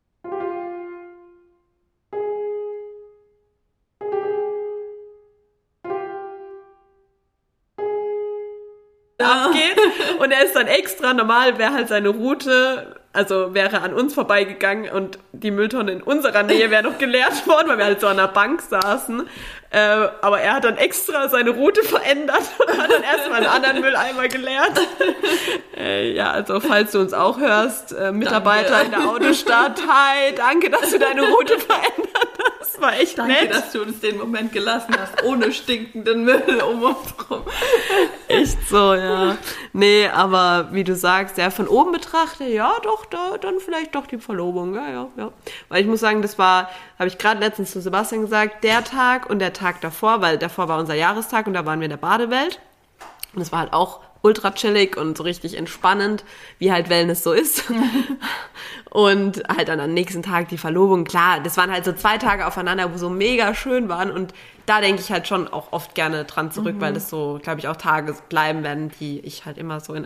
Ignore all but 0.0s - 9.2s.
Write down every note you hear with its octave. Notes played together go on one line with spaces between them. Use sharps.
F4
G4
F4
G#4
G#4
G4
G#4
F4
G4
G#4